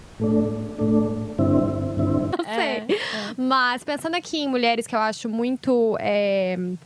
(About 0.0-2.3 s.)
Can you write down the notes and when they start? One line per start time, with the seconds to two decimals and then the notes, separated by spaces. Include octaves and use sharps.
0.20 A2 A3 D4
0.78 A2 A3 D4
1.38 G2 D3 C4 E4
1.97 G2 D3 C4 E4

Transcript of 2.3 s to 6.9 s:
não É, sei. Mas pensando aqui em mulheres que eu acho muito, é,